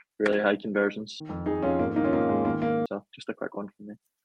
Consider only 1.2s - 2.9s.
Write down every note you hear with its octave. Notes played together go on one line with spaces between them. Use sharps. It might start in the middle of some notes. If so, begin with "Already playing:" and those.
Already playing: D#3
F2
F2 D#4 G#4
F2 C#4 F4
G#2 A#3
D#3 A#3 D#4
C#4 F4
G#2 A#3 D#4
G#2 G#3
D#3 A#3
A#3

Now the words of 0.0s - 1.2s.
really high conversions.